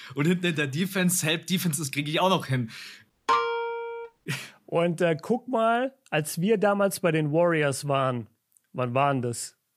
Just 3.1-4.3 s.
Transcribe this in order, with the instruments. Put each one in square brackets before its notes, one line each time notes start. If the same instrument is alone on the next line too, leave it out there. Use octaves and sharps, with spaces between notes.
[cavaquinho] A#4 [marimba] C6 D6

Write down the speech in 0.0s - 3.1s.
Und hinten in der Defense, Help Defense, das kriege ich auch noch hin.